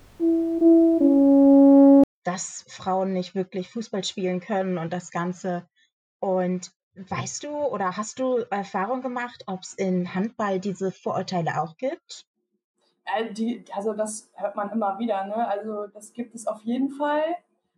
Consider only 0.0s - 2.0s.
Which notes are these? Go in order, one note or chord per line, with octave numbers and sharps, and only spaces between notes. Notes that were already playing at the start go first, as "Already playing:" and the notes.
E4
E4
C#4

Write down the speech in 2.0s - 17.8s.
dass Frauen nicht wirklich Fußball spielen können und das Ganze. Und Weißt du oder hast du Erfahrung gemacht, ob es in Handball diese Vorurteile auch gibt? Äh, die, also das hört man immer wieder, ne? Also das gibt es auf jeden Fall.